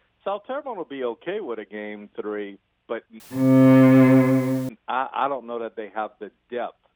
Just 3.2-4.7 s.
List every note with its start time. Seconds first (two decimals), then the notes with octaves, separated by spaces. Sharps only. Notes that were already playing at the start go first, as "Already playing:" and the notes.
3.35 C3